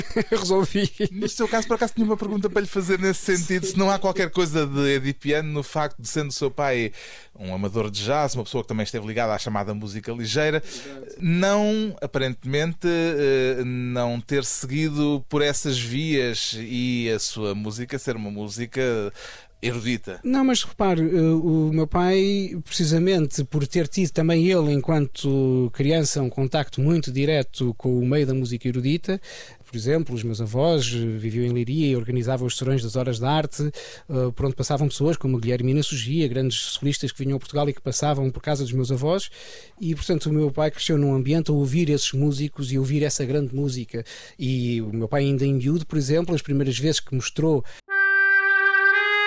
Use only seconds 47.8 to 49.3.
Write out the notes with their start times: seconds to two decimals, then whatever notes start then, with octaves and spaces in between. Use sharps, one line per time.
47.91 G4
48.93 G#4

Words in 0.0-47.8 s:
resolvi. No seu caso, por acaso, tinha uma pergunta para lhe fazer nesse sentido. Sim. Se não há qualquer coisa de edipiano no facto de, sendo o seu pai um amador de jazz, uma pessoa que também esteve ligada à chamada música ligeira, não, aparentemente, eh, não ter seguido por essas vias e a sua música ser uma música erudita. Não, mas repare, eh, o meu pai, precisamente por ter tido também ele, enquanto criança, um contacto muito direto com o meio da música erudita, por exemplo, os meus avós eh, viviam em Leiria e organizavam os serões das horas de arte, uh, por onde passavam pessoas como Guilhermina Sugia, grandes solistas que vinham a Portugal e que passavam por casa dos meus avós, e portanto o meu pai cresceu num ambiente a ouvir esses músicos e ouvir essa grande música. E o meu pai, ainda em miúdo, por exemplo, as primeiras vezes que mostrou